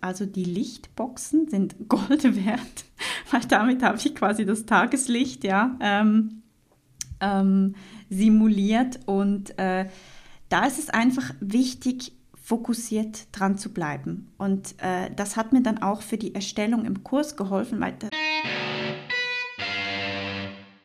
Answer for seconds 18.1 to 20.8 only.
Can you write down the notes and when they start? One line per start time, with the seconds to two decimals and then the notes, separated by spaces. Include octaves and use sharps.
18.12 D#4
18.44 D2 B2
19.10 B4
19.59 G2 F5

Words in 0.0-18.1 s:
Also die Lichtboxen sind Gold wert, weil damit habe ich quasi das Tageslicht ja ähm, ähm, simuliert. Und äh, da ist es einfach wichtig, fokussiert dran zu bleiben. Und äh, das hat mir dann auch für die Erstellung im Kurs geholfen, weil da,